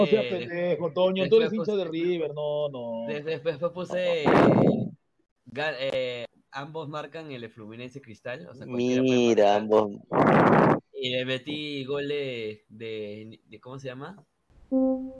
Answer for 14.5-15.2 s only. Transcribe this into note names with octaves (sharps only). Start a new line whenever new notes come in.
C4